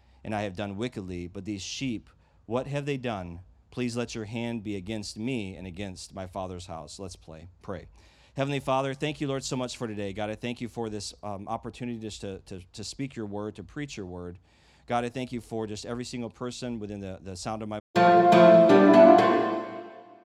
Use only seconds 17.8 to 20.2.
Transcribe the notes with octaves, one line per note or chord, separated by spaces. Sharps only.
F3 A3 F4
F4
F3 A3 E4
G3 B3 D4
E4
B3 D4
F4
A3 C4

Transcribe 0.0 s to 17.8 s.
and I have done wickedly, but these sheep, what have they done? Please let your hand be against me and against my father's house. Let's play, pray. Heavenly Father, thank you, Lord, so much for today. God, I thank you for this um, opportunity just to, to, to speak your word, to preach your word. God, I thank you for just every single person within the, the sound of my